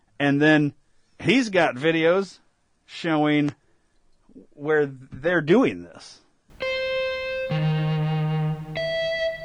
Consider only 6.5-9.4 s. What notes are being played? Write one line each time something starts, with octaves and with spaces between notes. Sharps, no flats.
C5
D#3
E5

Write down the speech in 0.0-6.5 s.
And then he's got videos showing where they're doing this.